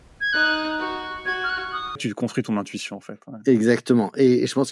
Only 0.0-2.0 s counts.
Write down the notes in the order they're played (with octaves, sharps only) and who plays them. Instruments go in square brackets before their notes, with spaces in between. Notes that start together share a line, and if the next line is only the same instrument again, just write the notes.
[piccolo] G#6
[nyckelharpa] D#4 [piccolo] F#6
[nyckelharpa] F#4
[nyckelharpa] F#4 [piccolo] G#6
[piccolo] F6
F#6
D#6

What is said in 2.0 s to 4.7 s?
que tu construis ton intuition en fait. Ouais. Exactement. Et, et, je pense